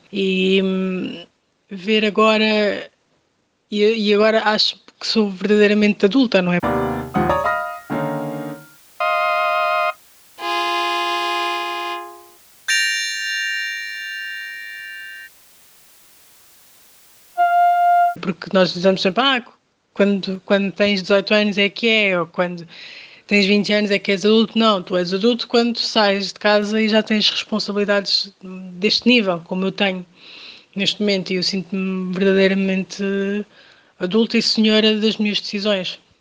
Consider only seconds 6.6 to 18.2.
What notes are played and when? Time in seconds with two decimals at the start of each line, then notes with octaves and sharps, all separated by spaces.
6.63 D#2 C3 A#3 B3 D5 D6
7.14 D#1 D#2 F3 F#5 D#6
7.29 C#5 D5 A#5 D#6
7.44 D#5 F5 B5 D#6 F6 A#6
7.90 D3 D#3 A#3 C#4 D#4
9.00 D#5 F5 C6 D#6
10.41 F4 G#4
12.68 G6 A6 A#6 D7 F7
17.38 F5